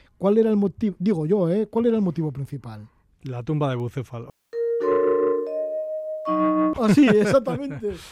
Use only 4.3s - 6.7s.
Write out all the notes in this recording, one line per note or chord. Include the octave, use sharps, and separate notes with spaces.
A#4
D4 F#4 A4 A#4 C#5 C6
D#5
F#3 D#4 D#5 C#6